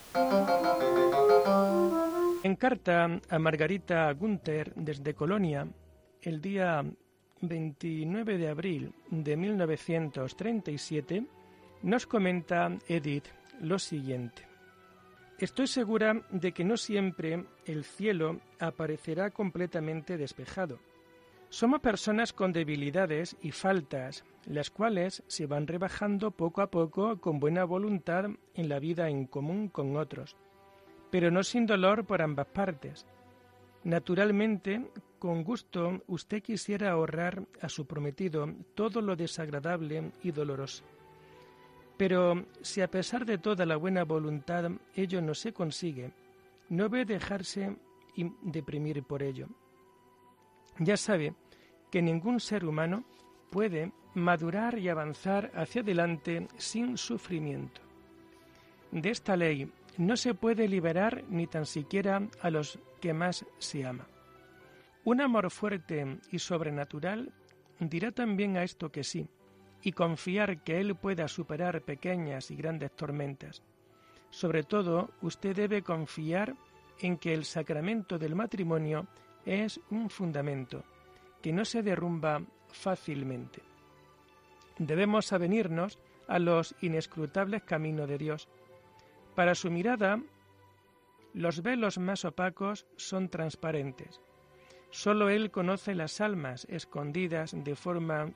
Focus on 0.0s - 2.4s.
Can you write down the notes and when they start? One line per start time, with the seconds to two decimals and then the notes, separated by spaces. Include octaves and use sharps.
0.15 F3 C4
0.31 G3
0.37 C#4
0.48 F3
0.59 E4
0.64 F3
0.81 C3 F4
0.96 C3
1.12 C#3 G#4
1.29 F3
1.45 G3 G4
1.67 F4
1.88 E4
2.10 F4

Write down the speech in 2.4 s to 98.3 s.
en carta a Margarita Gunther desde Colonia, el día 29 de abril de 1937, nos comenta Edith lo siguiente. Estoy segura de que no siempre el cielo aparecerá completamente despejado. Somos personas con debilidades y faltas, las cuales se van rebajando poco a poco con buena voluntad en la vida en común con otros pero no sin dolor por ambas partes. Naturalmente, con gusto, usted quisiera ahorrar a su prometido todo lo desagradable y doloroso. Pero si a pesar de toda la buena voluntad ello no se consigue, no debe dejarse deprimir por ello. Ya sabe que ningún ser humano puede madurar y avanzar hacia adelante sin sufrimiento. De esta ley no se puede liberar ni tan siquiera a los que más se ama. Un amor fuerte y sobrenatural dirá también a esto que sí, y confiar que Él pueda superar pequeñas y grandes tormentas. Sobre todo, usted debe confiar en que el sacramento del matrimonio es un fundamento que no se derrumba fácilmente. Debemos avenirnos a los inescrutables caminos de Dios, para su mirada, los velos más opacos son transparentes. Solo Él conoce las almas escondidas de forma